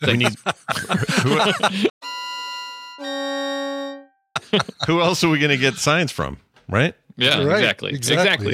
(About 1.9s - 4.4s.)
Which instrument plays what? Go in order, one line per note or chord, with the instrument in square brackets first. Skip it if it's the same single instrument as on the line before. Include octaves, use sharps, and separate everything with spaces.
[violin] B5 F6
[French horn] C#4 [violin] G5 A#6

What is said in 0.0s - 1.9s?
We need who,